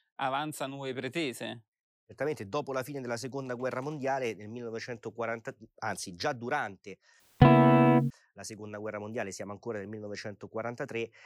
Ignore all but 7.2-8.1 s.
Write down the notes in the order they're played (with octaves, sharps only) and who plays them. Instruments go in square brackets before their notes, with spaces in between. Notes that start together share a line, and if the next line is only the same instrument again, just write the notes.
[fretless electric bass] C#3 A#3 [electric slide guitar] B3 E4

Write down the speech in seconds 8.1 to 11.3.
la seconda guerra mondiale, siamo ancora nel 1943,